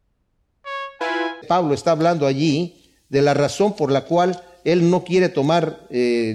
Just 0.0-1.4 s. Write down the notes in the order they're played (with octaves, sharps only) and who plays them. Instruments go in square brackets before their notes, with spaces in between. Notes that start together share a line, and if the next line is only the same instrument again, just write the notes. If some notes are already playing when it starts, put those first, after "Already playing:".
[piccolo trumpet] C#5
[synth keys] E4 F4 B4 [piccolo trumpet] G#5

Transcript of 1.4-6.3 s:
Pablo está hablando allí de la razón por la cual él no quiere tomar eh,